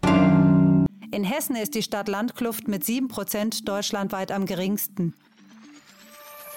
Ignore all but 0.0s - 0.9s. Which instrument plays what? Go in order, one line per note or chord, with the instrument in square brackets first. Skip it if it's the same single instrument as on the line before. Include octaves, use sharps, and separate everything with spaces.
[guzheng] F#2 C5 [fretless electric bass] D#3 F#3 [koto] D4 F5